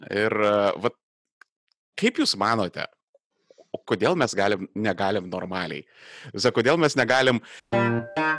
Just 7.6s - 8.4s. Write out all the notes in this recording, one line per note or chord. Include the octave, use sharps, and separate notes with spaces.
A#2 G3
D#3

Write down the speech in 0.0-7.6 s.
Ir uh, vat, kaip Jūs manote, kodėl mes galim, negalim normaliai? Visa, kodėl mes negalim